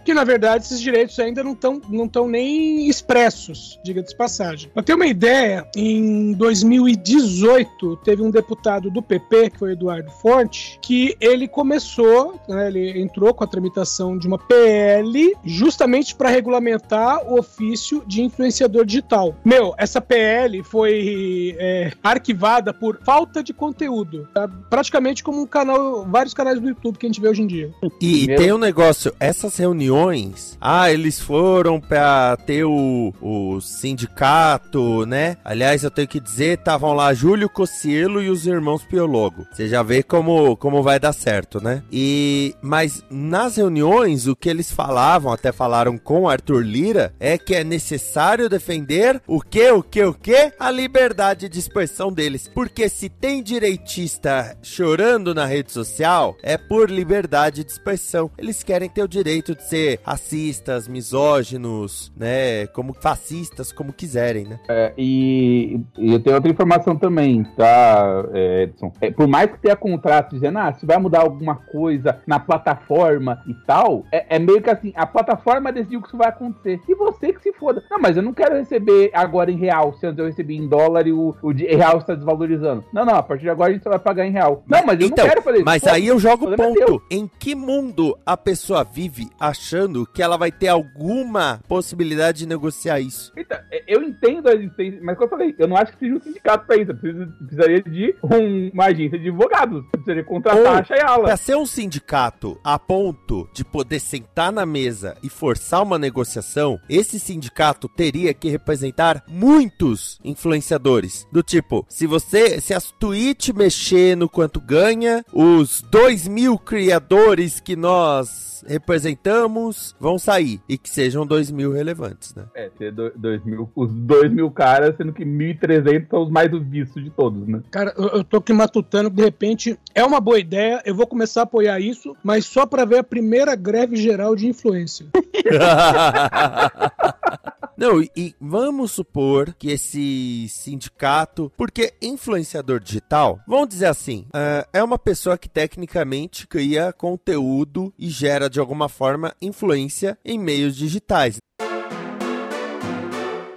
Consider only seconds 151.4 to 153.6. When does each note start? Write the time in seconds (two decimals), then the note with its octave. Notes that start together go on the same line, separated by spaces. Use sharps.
151.59 A3 F4 A4 C#5 F5
151.90 F3 G#3 B3
152.20 G#3 B3 F4 A4 C#5
152.50 A3 D4 F#4 B4 D5
152.81 G#2 F3 B3 F4
153.11 F3 B3 F#4 A4 D5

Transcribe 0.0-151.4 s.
Que na verdade esses direitos ainda não estão não tão nem expressos, diga de passagem. Pra ter uma ideia, em 2018 teve um deputado do PP, que foi Eduardo Fonte, que ele começou, né, ele entrou com a tramitação de uma PL justamente para regulamentar o ofício de influenciador digital. Meu, essa PL foi é, arquivada por falta de conteúdo, tá? praticamente como um canal, vários canais do YouTube que a gente vê hoje em dia. E Primeiro- tem um negócio, essas reuniões, ah, eles foram pra ter o, o sindicato, né? Aliás, eu tenho que dizer, estavam lá Júlio Cocielo e os irmãos Piologo. Você já vê como, como vai dar certo, né? E mas nas reuniões o que eles falavam, até falaram com Arthur Lira, é que é necessário defender o que, o que, o que? A liberdade de expressão deles. Porque se tem direitista chorando na rede social, é por liberdade de expressão. Eles querem ter o direito de ser racistas, misóginos, né? Como fascistas, como quiserem, né? É, e, e eu tenho outra informação também, tá, é, Edson? É, por mais que tenha contrato dizendo, ah, se vai mudar alguma coisa na plataforma e tal, é, é meio que assim, a plataforma decidiu que isso vai acontecer. E você que se foda. Não, mas eu não quero receber agora em real, se antes eu recebi em dólar e o, o real está desvalorizando. Não, não, a partir de agora a gente só vai pagar em real. Não, mas eu então, não quero fazer isso. mas Pô, aí eu jogo o problema é ponto. Em que mundo a pessoa vive achando que ela vai ter alguma possibilidade de negociar isso? Então, é, eu entendo a existência, mas como eu falei, eu não acho que seja um sindicato pra isso. Eu precisaria de um- uma agência de advogados. Eu precisaria contratar Ou, a Chayala. Pra ser um sindicato a ponto de poder sentar na mesa e forçar uma negociação, esse sindicato teria que representar muitos influenciadores. Do tipo, se você, se as Twitch mexer no quanto ganha, os 2 mil criadores que nós representamos vão sair. E que sejam 2 mil relevantes, né? É, ter do- dois mil, os dois mil caras, sendo que 1.300 são os mais vistos de todos, né? Cara, eu, eu tô aqui matutando que de repente é uma boa ideia, eu vou começar a apoiar isso, mas só pra ver a primeira greve geral de influência. Não, e, vamos supor que esse sindicato, porque influenciador digital, vamos dizer assim, ah, é uma pessoa que tecnicamente cria conteúdo e gera de alguma forma influência em meios digitais,